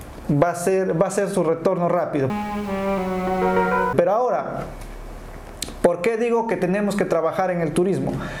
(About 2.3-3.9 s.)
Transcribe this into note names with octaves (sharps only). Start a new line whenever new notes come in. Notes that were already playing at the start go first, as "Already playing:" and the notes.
Already playing: G#3
G3
F#3
F#4
A#4
A#4
B4